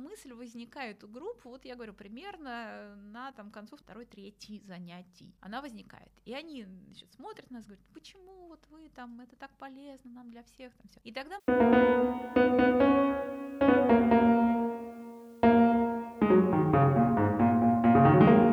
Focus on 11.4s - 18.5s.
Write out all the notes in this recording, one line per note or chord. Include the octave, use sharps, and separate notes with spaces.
B3
A#3
B3
B3
B3
C#4
C#4
B3
A#3
A#3
A#3
G#3
F#3
D#3
C#3
A#2
G#2
A#2
A#2
A#2
C#3
D#3
F#3
G#3
A#3